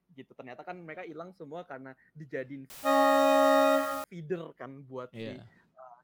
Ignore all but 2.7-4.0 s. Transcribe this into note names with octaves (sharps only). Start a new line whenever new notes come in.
C#4 D#5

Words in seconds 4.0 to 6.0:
feeder kan buat yeah. si uh,